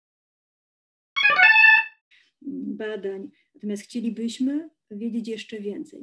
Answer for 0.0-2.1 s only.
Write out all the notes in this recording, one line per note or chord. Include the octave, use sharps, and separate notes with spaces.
C#6
G#5
D5
F#5
A5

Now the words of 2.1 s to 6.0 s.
badań. Natomiast chcielibyśmy wiedzieć jeszcze więcej.